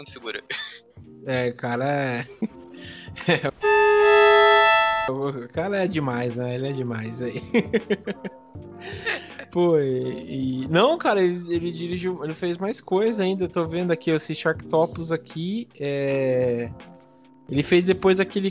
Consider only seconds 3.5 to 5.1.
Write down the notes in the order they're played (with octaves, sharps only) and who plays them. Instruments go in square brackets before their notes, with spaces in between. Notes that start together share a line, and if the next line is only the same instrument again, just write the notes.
[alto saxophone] G#4 [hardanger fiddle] A5
[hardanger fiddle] E5 A5